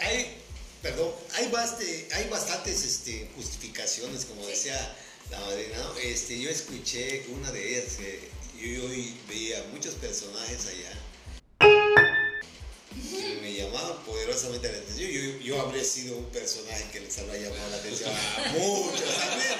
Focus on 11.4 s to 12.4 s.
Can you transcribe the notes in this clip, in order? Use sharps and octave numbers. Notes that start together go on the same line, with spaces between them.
G#4 D#7 F7
A6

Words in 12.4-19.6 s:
que me llamaban poderosamente la atención. Yo, yo habría sido un personaje que les habría llamado la atención a muchos también,